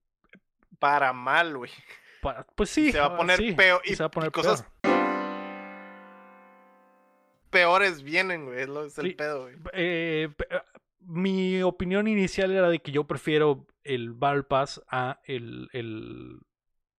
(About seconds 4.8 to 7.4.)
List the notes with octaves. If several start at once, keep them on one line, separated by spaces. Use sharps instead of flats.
G3 B3 C4 D4 F4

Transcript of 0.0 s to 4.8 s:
Para mal, güey. Pues sí. se va a ah, poner sí, peor. Y, se va a poner y cosas peor.